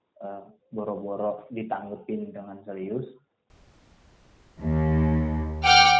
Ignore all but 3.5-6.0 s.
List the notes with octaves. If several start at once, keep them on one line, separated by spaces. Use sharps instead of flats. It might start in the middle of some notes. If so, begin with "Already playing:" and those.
D#2
F#5 G5 D6 F6